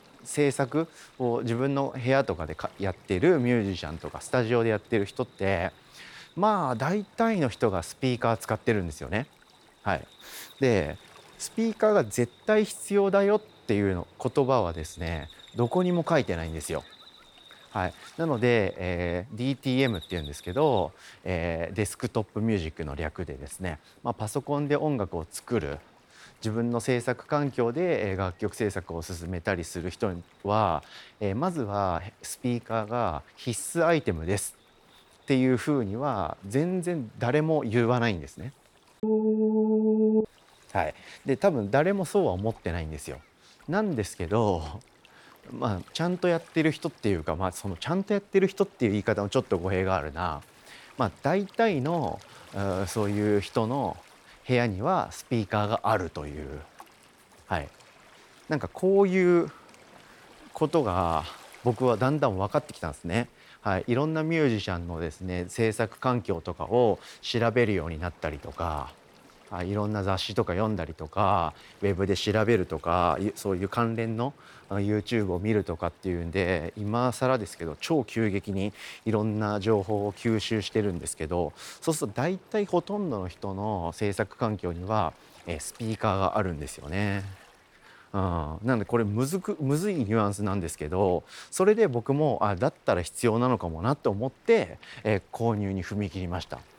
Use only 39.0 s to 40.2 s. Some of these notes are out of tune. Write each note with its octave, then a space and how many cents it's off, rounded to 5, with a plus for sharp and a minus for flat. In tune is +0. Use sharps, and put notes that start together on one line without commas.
A3 -25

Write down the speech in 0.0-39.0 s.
制作を自分の部屋とかでやってるミュージシャンとかスタジオでやってる人ってまあ大体の人がスピーカー使ってるんですよね。はい、でスピーカーが絶対必要だよっていうの言葉はですねどこにも書いてないんですよ。はい、なので、えー、DTM っていうんですけど、えー、デスクトップミュージックの略でですね、まあ、パソコンで音楽を作る自分の制作環境で楽曲制作を進めたりする人は、えー、まずはスピーカーが必須アイテムですっていうふうには全然誰も言わないんですね。